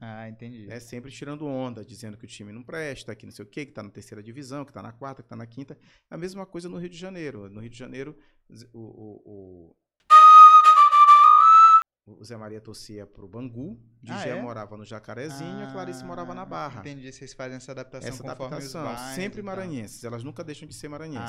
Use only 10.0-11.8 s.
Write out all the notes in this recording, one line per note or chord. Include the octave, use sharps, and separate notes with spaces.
D#6
D#6
D6
D6
D6
D#6
E6